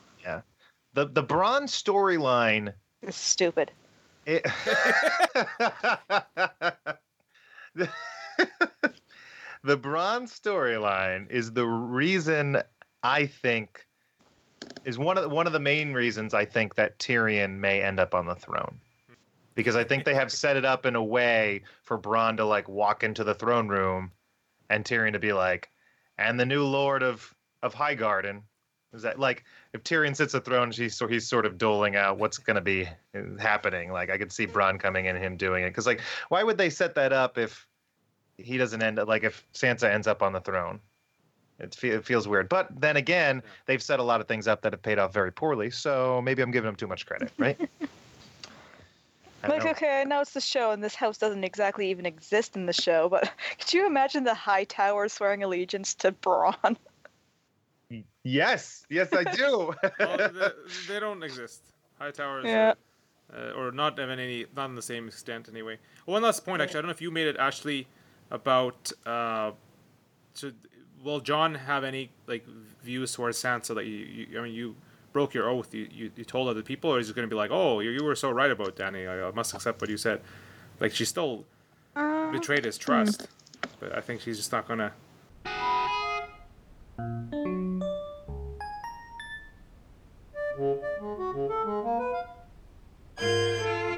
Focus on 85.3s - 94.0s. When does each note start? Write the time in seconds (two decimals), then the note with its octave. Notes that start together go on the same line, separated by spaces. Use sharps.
85.46 F#4 G#4
85.60 B5
85.87 G#4
86.01 F5
86.98 A#2
87.32 D4
87.45 F#3
87.81 D5
88.28 C#2
88.60 G#5
88.84 A#5
89.20 A6
90.35 D5
90.56 C#3
90.82 D5
90.99 G#3
91.18 F#4
91.33 C#3
91.49 A4
91.64 G#3
91.84 A#3
91.99 B4
92.13 F5
93.18 G#2 F4 A#4 G6 G#6
93.60 F4 A4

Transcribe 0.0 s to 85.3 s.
Yeah. The the Bronn's storyline is stupid. it, the, the Bronn's storyline is the reason I think is one of the, one of the main reasons I think that Tyrion may end up on the throne. Because I think they have set it up in a way for Bronn to like walk into the throne room and Tyrion to be like, and the new lord of of Highgarden. Is that like if Tyrion sits a throne, she's so he's sort of doling out what's going to be happening. Like I could see Bronn coming in and him doing it because like why would they set that up if he doesn't end up like if Sansa ends up on the throne? It, fe- it feels weird. But then again, they've set a lot of things up that have paid off very poorly. So maybe I'm giving them too much credit, right? I don't Like, know. okay, I know it's the show, and this house doesn't exactly even exist in the show, but could you imagine the Hightower swearing allegiance to Bronn? Yes, yes, I do. Well, they, they don't exist. Hightowers, Yeah. uh, or not of any, not in the same extent anyway. One last point, actually, I don't know if you made it, Ashley, about. Uh, so, will Jon have any like views towards Sansa that you, you I mean, you broke your oath, you, you, you told other people, or is it going to be like, oh, you, you were so right about Dany, I, I must accept what you said? Like, she still Uh, betrayed his trust, but I think she's just not going to